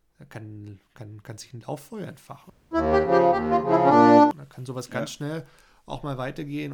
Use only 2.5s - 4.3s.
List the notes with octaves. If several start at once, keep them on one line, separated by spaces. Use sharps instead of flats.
D#2 E4
G4
C#3 F3
G4
D#2 G4
F4
C#3 F3
E4
C#4
A#2 D4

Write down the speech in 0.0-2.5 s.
kann, kann, kann sich ein Lauffeuer entfachen.